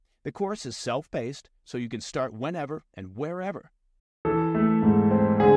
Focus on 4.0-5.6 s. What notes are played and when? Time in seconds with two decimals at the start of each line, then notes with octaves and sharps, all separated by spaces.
4.25 E3 A4
4.55 A3
4.82 G#2
5.11 C4
5.40 D3 G#4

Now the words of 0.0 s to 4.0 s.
The course is self paced, so you can start whenever and wherever.